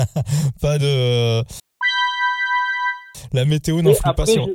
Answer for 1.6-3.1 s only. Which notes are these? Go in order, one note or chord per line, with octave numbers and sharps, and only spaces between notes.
B5 G6 B6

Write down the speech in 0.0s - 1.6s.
pas de